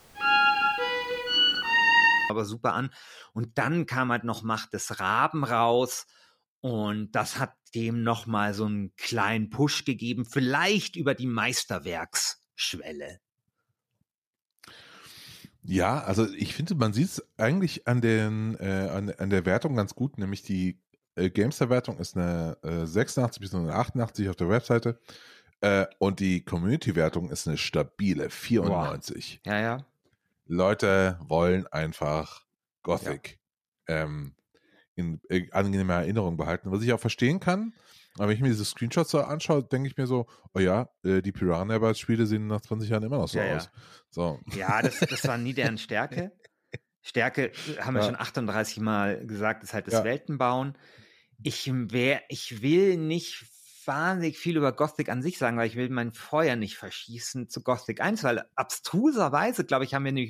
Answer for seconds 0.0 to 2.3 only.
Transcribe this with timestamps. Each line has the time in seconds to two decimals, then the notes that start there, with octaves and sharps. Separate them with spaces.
0.18 G#5 F6
0.79 B4
1.28 F#6
1.65 A#5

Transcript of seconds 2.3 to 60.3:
aber super an. Und dann kam halt noch Macht des Raben raus und das hat dem nochmal so einen kleinen Push gegeben, vielleicht über die Meisterwerksschwelle. Ja, also ich finde, man sieht es eigentlich an den äh, an, an der Wertung ganz gut, nämlich die äh, Gamester-Wertung ist eine äh, 86 bis eine 88 auf der Webseite. Äh, und die Community-Wertung ist eine stabile 94. Wow. Ja, ja. Leute wollen einfach Gothic ja. ähm, in äh, angenehmer Erinnerung behalten, was ich auch verstehen kann. Aber wenn ich mir diese Screenshots so anschaue, denke ich mir so, oh ja, äh, die Piranha Bytes Spiele sehen nach 20 Jahren immer noch so ja, aus. Ja. So. Ja, das, das war nie deren Stärke. Stärke, haben wir ja. schon 38 Mal gesagt, ist halt das. Weltenbauen ich wär, ich will nicht wahnsinnig viel über Gothic an sich sagen, weil ich will mein Feuer nicht verschießen zu Gothic 1, weil abstruserweise, glaube ich, haben wir nämlich